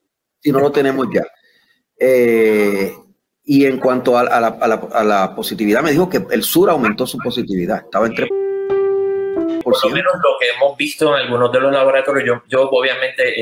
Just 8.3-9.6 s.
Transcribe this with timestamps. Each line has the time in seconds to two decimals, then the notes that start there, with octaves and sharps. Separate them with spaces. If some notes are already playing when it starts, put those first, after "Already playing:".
Already playing: G4
8.70 G4
9.36 E4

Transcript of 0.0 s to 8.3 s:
si no lo tenemos ya. Eh, y en cuanto a, la, positividad, me dijo que el sur aumentó su positividad, estaba en 3%.